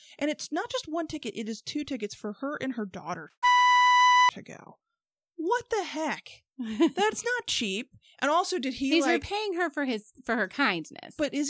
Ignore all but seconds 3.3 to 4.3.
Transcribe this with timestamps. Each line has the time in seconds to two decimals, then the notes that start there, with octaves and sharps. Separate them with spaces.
3.43 B5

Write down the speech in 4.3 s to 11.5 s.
to go. What the heck? That's not cheap. And also did he He's like repaying her for his for her kindness, but is